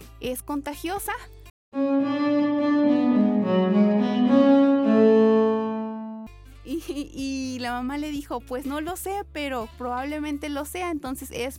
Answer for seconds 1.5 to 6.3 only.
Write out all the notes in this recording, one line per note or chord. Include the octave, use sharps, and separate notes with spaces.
C#4
D4
D4
B3
G#3
F#3
G#3
B3
C#4
A3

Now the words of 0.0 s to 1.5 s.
es contagiosa?